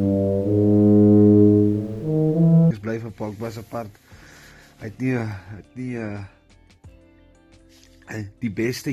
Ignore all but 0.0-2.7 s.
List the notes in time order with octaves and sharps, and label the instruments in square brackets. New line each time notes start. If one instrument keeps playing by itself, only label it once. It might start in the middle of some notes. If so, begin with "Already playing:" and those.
Already playing: [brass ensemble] G2
G#2
A2
D#3
E3